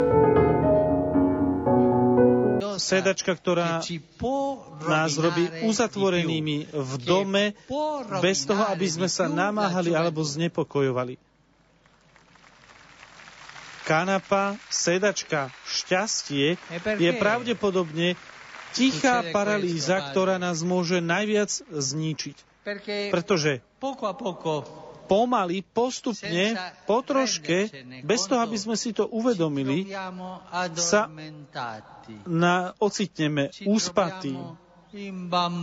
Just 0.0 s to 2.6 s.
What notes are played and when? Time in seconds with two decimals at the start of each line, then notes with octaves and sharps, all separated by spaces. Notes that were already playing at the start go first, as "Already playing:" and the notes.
Already playing: D#2 C#3 A4 B4
0.10 E1 A4
0.24 G#4
0.36 D#2 G#4
0.49 G#4
0.63 F#2 D#5
0.89 F#2
1.14 F#2
1.40 F#2
1.66 B2 C#5
1.92 B2
2.17 B2 B4
2.43 G#3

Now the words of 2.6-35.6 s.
sedačka, ktorá nás robí uzatvorenými v dome bez toho, aby sme sa namáhali alebo znepokojovali. Kanapa, sedačka, šťastie je pravdepodobne tichá paralýza, ktorá nás môže najviac zničiť. Pretože pomaly, postupne, potroške, bez toho, aby sme si to uvedomili, sa na, ocitneme úspatí.